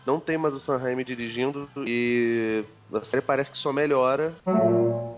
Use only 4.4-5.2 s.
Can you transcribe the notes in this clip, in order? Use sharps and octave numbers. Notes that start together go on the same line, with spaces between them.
F#3
A3
A#2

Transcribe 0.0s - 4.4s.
Não tem mais o Sanheim dirigindo e A série parece que só melhora.